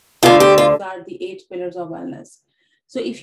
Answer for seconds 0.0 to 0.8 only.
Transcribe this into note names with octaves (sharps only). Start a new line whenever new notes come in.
D2 D3 F4
G4
F4